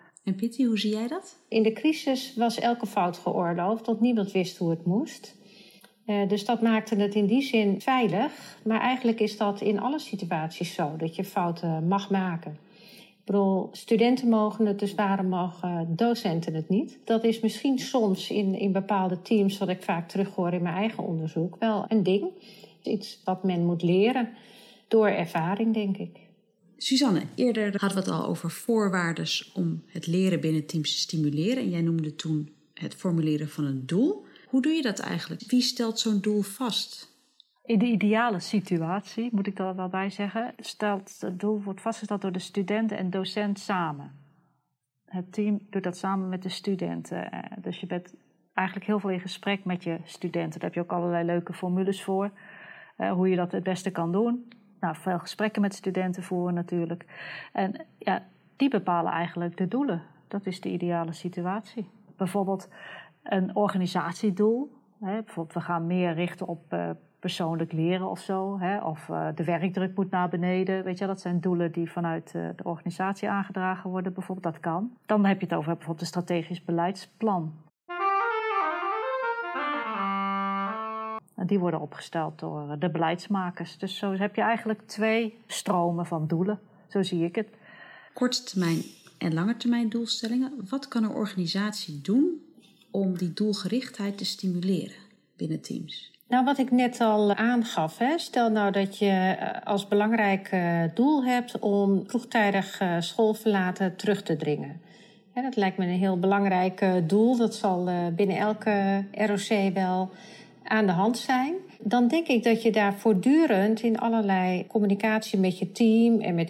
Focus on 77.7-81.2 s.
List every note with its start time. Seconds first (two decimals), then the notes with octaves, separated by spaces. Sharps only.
77.89 F4
78.00 G4
78.10 G4
78.21 A#4
78.31 A4
78.41 A4
78.51 G4
78.62 D#4
78.72 F4
78.82 G4
78.93 A4
79.03 C5
79.13 C5
79.23 A#4
79.34 A#4
79.43 F4
79.55 C4
79.59 D4
79.75 A#3
79.85 A3
79.95 G3
80.67 A3